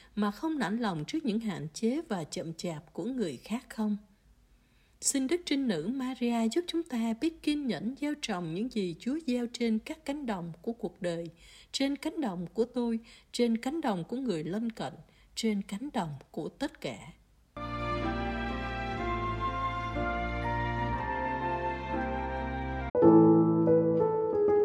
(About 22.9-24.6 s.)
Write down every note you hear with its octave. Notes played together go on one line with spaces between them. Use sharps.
B4
A2 E3 A4
B4
A4
G#4
G#4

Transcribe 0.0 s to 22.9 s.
mà không nản lòng trước những hạn chế và chậm chạp của người khác không? Xin Đức Trinh Nữ Maria giúp chúng ta biết kiên nhẫn gieo trồng những gì Chúa gieo trên các cánh đồng của cuộc đời, trên cánh đồng của tôi, trên cánh đồng của người lân cận, trên cánh đồng của tất cả.